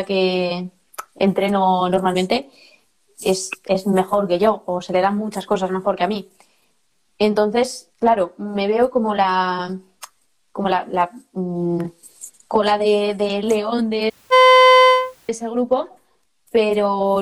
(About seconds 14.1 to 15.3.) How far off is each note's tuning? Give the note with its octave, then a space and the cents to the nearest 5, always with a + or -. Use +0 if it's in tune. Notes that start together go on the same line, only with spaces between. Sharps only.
C5 -40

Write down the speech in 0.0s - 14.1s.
que entreno normalmente es, es mejor que yo o se le dan muchas cosas mejor que a mí. Entonces, claro, me veo como la, como la, mm, cola de, de, león de